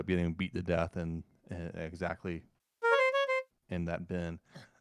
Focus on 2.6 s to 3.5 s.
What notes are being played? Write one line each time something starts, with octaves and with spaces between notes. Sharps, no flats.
A#4
C#5
C5
C#5
C5